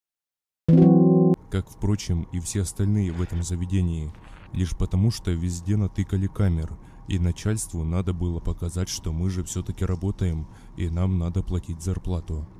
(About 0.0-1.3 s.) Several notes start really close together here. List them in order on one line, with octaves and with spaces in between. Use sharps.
E3 C4 F#4 F#3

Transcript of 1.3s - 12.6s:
как, впрочем, и все остальные в этом заведении, лишь потому, что везде натыкали камер, и начальству надо было показать, что мы же все-таки работаем, и нам надо платить зарплату.